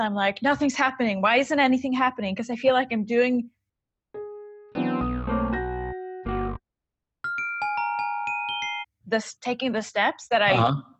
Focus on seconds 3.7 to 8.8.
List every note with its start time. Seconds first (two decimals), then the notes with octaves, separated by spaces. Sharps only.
4.14 G#4
4.75 E3 F#3 B3 C4 D4
5.01 B1 D#6
5.27 A3 A#3 C4 C#5
5.53 F#4 G6 A#6
6.26 G1 A#3 F#4
7.24 F6
7.38 D7
7.62 G#5
7.77 A#5
7.99 G#5
8.27 D#7
8.49 G7
8.62 C7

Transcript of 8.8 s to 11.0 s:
this, taking the steps that I Uh-huh.